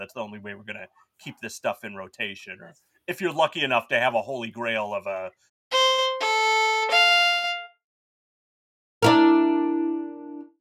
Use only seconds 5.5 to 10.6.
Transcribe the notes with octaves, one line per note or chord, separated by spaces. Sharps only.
C5
A4
F5
D4 E4 A#4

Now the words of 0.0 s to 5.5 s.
That's the only way we're going to keep this stuff in rotation. Or if you're lucky enough to have a holy grail of a